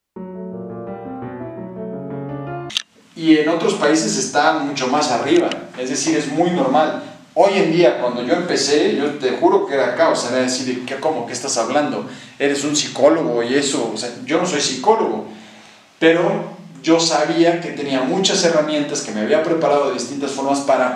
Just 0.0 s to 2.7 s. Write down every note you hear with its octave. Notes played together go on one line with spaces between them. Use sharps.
F#3
A3
A#2
A#2
G3
C4
B2
E4
F#3
A3
C#3
C#3
D4
F4